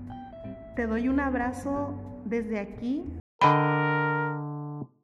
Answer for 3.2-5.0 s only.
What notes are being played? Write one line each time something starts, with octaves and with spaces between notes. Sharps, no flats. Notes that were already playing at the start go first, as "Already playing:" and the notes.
D3 A#4 D#5 G5 B5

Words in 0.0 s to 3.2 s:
Te doy un abrazo desde aquí